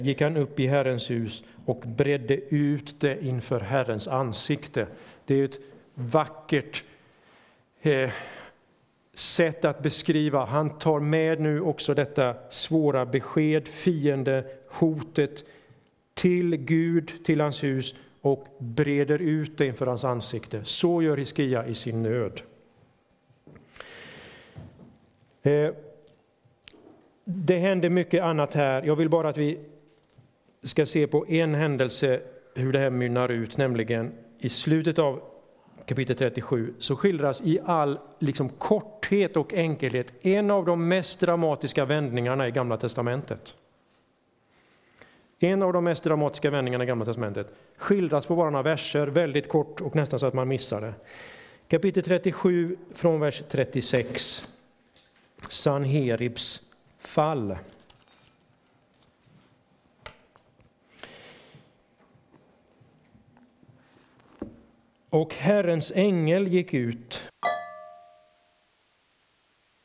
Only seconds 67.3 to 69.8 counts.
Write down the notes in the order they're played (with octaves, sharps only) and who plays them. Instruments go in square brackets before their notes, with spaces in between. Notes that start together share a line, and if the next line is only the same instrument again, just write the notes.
[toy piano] D#5 F5 D6